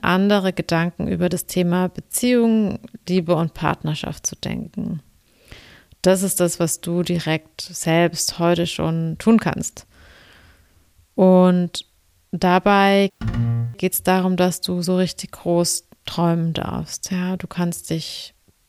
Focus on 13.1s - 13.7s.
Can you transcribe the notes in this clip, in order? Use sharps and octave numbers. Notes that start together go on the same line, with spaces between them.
A2
F3
A#2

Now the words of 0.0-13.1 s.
andere Gedanken über das Thema Beziehung, Liebe und Partnerschaft zu denken. Das ist das, was du direkt selbst heute schon tun kannst. Und dabei